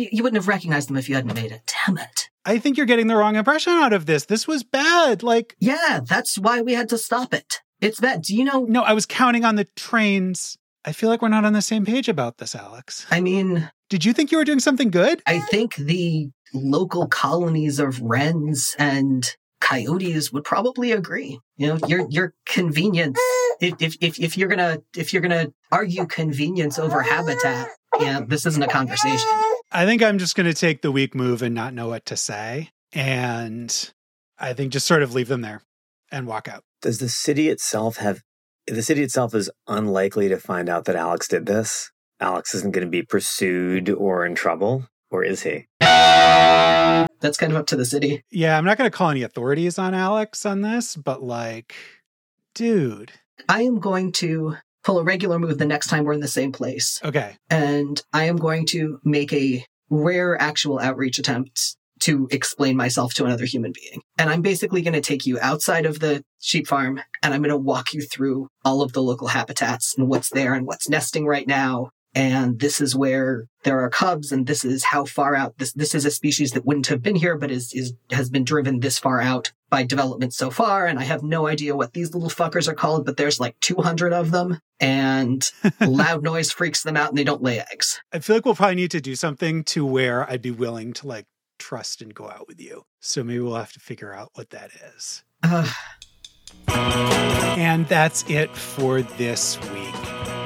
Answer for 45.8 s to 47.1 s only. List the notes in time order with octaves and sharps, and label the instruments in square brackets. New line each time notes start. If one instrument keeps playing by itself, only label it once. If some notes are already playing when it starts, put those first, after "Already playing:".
[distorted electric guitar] E3 F#5